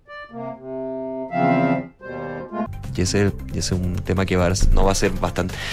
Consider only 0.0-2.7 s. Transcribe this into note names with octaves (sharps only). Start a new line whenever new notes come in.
D5
C3 A#3
C3
E2 C#3 F3 C4 E5 F5
D#2 B2 G3 C5
B2 G#3 A3 F4